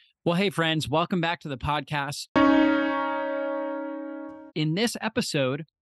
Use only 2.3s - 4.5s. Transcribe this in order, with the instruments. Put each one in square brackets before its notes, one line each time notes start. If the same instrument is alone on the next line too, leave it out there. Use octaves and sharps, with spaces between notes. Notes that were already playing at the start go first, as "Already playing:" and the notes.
[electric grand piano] C#4 D#4 C#5